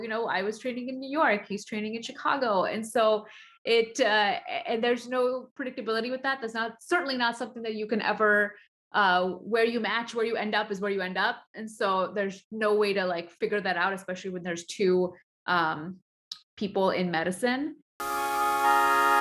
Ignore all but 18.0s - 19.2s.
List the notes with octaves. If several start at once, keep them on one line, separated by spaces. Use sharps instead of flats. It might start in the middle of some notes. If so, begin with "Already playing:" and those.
Already playing: C#4 F4 G#4
D6
C#6 D#6
D6
C#6 D#6
G#5 A#5